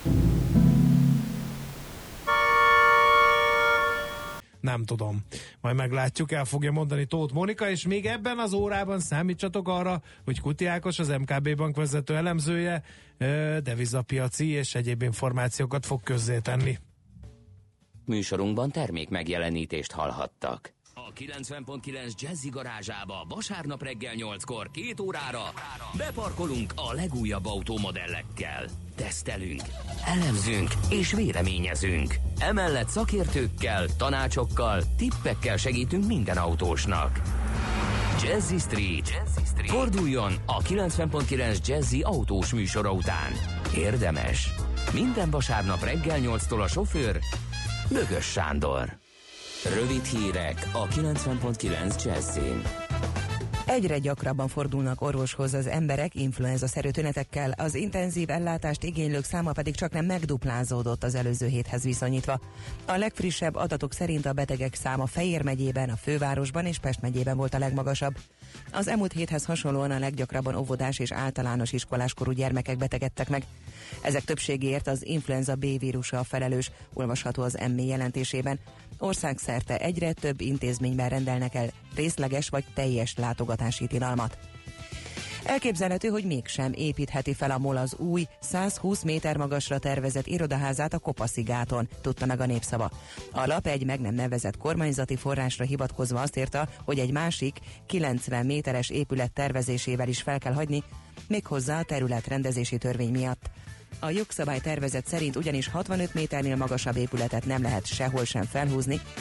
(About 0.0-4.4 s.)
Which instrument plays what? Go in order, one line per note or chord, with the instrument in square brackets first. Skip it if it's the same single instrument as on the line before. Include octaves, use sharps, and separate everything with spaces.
[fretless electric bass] A#1 F#2 C3 E3
C#3 F3 A3 B3
[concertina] A#4 D5 C#6